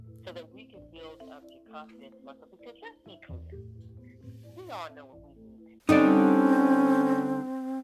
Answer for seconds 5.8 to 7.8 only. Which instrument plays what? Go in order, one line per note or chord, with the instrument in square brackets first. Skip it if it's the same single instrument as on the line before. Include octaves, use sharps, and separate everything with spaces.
[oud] D3 G3 [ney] C4 [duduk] C#4 [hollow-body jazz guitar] D#4 D5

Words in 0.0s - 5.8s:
so that we can build up your confidence muscle. Because let's be clear, we all know what we need